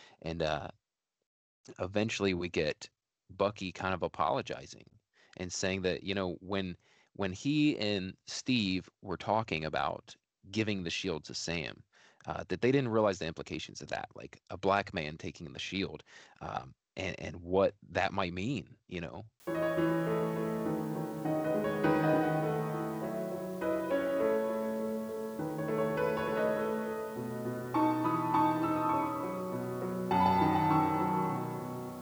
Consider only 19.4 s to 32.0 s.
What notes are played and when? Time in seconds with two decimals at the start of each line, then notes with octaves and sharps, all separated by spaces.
19.47 E3 C#5
19.55 D#5
19.62 C#5
19.77 E3
20.07 A3
20.36 A3
20.66 D#3 B4
20.95 D#3 C#5
21.25 D#3 D#5 F#5
21.44 B4 D#5
21.54 G#3
21.64 C#5
21.84 D#3 B4
22.03 D#5 F#5
22.13 D#3
22.23 D#5 F#5
22.43 A3
22.73 E4
23.02 F#3 C#5 E5
23.32 F#3
23.61 E4 B4 D#5
23.91 C#4 C#5
24.20 A3
24.49 A3
24.79 A3
25.08 A3
25.39 D#3 B4
25.58 C#5
25.68 A3
25.78 C#5
25.97 A3 B4
26.17 C#5
26.27 A3
26.37 B4 D#5
26.57 A3
26.86 A3
27.16 B2
27.45 B2
27.74 D#4 A5 C#6
28.04 E3 B5 D#6
28.34 D#4 A5 C#6
28.63 D#4 E6
28.76 D#6
28.89 C#4 C#6
29.01 B5 D#6
29.23 F#3
29.52 B2
29.82 F#3
30.11 F#2 F#5 A5
30.20 B5
30.26 F#5 A5
30.41 D#3
30.55 F#5 A5
30.70 D#3 C#6 E6
31.00 F#3
31.29 B2
31.59 B2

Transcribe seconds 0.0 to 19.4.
And uh, eventually we get Bucky kind of apologizing and saying that you know when when he and Steve were talking about giving the shield to Sam, uh, that they didn't realize the implications of that, like a black man taking the shield, um, and and what that might mean, you know,